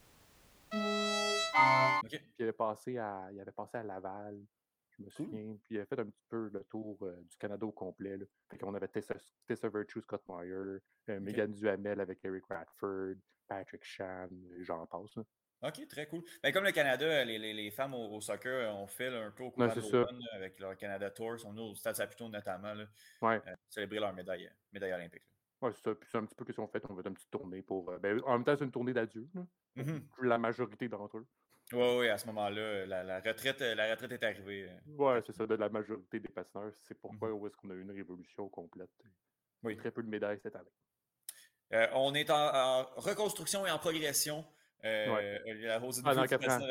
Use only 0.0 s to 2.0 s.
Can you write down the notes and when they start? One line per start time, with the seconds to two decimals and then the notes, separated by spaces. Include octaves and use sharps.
0.72 G#3 E5
1.54 C3 D4 E5 G5 A#5 C6 D#6 C#7